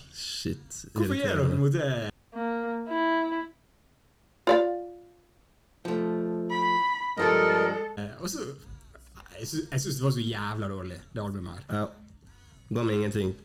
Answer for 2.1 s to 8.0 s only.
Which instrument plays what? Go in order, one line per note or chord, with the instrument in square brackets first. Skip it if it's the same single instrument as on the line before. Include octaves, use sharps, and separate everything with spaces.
[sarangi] A#3
E4
[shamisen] F4 D5 F5
[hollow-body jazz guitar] F3 A3
[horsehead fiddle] B5
[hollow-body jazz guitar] G2 F3 G3 [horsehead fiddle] G#3 A4 [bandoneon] A#4 D#5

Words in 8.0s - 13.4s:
Og så Jeg syns det var så jævla dårlig, det albumet her. Ja. Ga meg ingenting.